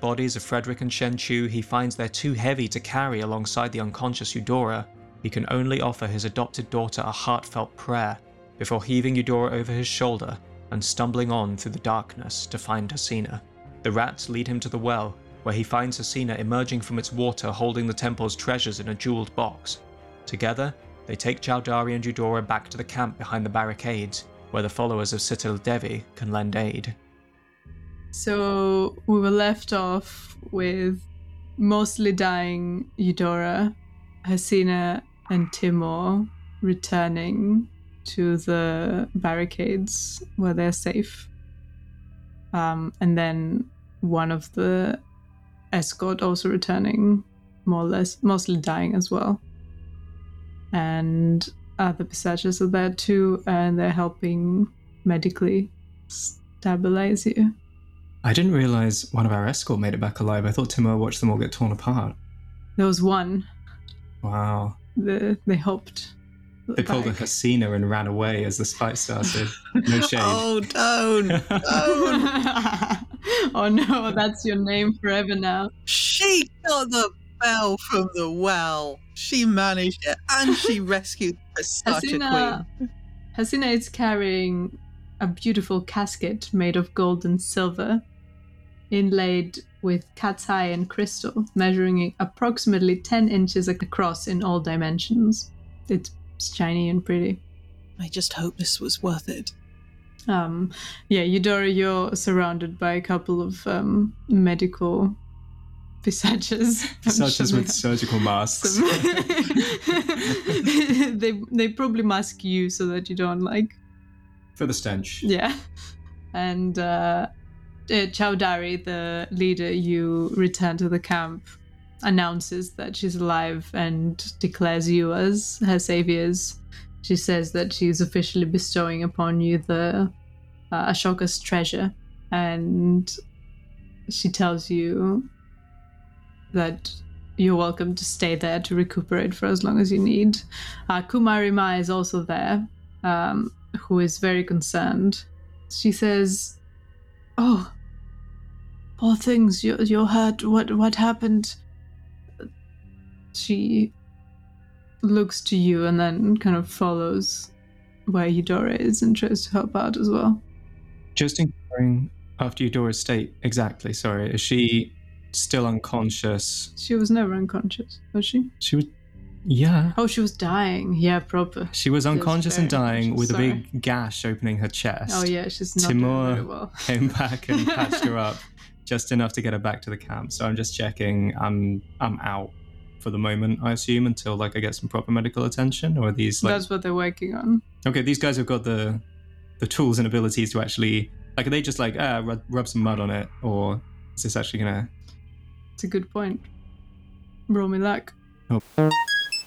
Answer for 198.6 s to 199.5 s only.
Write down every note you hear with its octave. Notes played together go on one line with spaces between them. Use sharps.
D#3
A#5
G#6
E7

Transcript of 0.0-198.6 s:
bodies of Frederick and Shen Chu, he finds they're too heavy to carry alongside the unconscious Eudora. He can only offer his adopted daughter a heartfelt prayer before heaving Eudora over his shoulder and stumbling on through the darkness to find Hasina. The rats lead him to the well, where he finds Hasina emerging from its water holding the temple's treasures in a jeweled box. Together, they take Chowdari and Eudora back to the camp behind the barricades, where the followers of Citadel Devi can lend aid. So we were left off with mostly dying Eudora, Hasina, and Timur returning to the barricades where they're safe. Um, and then one of the escort also returning, more or less, mostly dying as well. And other Pisachas are there too, and they're helping medically. Stabilize you. I didn't realize one of our escort made it back alive. I thought Timur watched them all get torn apart. There was one. Wow. The, they hopped. They pulled a back. Hasina and ran away as the fight started. No shade. Oh, don't, don't. oh no, that's your name forever now. She got the bell from the well. She managed it, and she rescued such a Hasina, queen. Hasina is carrying a beautiful casket made of gold and silver, inlaid with cat's eye and crystal, measuring approximately 10 inches across in all dimensions. It's shiny and pretty. I just hope this was worth it. Um, yeah, Eudora, you're surrounded by a couple of um, medical Pisachas. I'm Such as sure with they- surgical masks. they they probably mask you so that you don't like For the stench. yeah. And uh, uh, the leader, you return to the camp, announces that she's alive and declares you as her saviors. She says that she's officially bestowing upon you the uh, Ashoka's treasure, and she tells you that you're welcome to stay there to recuperate for as long as you need. Uh, Kumari Ma is also there, um, who is very concerned. She says, "Oh, poor things, you're, you're hurt. What what happened?" She looks to you and then kind of follows where Eudora is and tries to help out as well. Just inquiring after Eudora's state, exactly, sorry, is she still unconscious? She was never unconscious, was she? She was. Yeah. Oh, she was dying. Yeah, proper. She was unconscious and very dying with unconscious, a big gash opening her chest. Oh yeah, she's not Timur doing very well. came back and patched her up just enough to get her back to the camp. So I'm just checking. I'm I'm out for the moment, I assume, until like I get some proper medical attention. Or these like That's what they're working on. okay? These guys have got the the tools and abilities to actually like. Are they just like ah rub, rub some mud on it, or is this actually gonna? It's a good point. Roll me luck. Oh